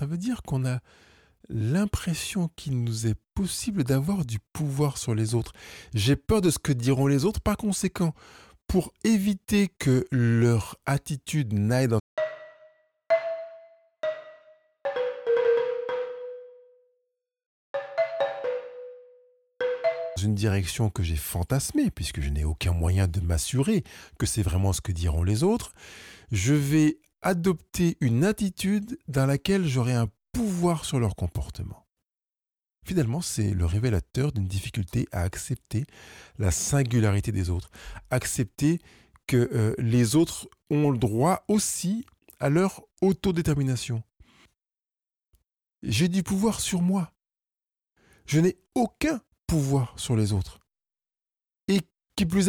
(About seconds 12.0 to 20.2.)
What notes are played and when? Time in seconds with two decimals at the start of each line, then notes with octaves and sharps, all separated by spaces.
12.18 D#5
13.10 E5
14.03 D#5
14.85 C#5
14.96 B4
15.27 A#4
15.37 B4
15.45 A#4
15.57 B4
15.89 B4
17.74 C#5
17.98 E5
18.20 C#5
18.44 B4
19.61 B4
19.84 E5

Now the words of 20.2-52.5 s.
une direction que j'ai fantasmée, puisque je n'ai aucun moyen de m'assurer que c'est vraiment ce que diront les autres, je vais adopter une attitude dans laquelle j'aurai un pouvoir sur leur comportement. Finalement, c'est le révélateur d'une difficulté à accepter la singularité des autres, accepter que euh, les autres ont le droit aussi à leur autodétermination. J'ai du pouvoir sur moi. Je n'ai aucun pouvoir sur les autres. Et qui plus